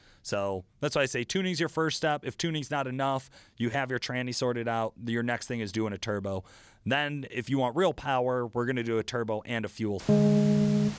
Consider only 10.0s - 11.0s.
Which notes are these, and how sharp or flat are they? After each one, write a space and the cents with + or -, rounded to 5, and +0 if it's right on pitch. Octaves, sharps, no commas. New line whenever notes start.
D3 +25 G#3 +0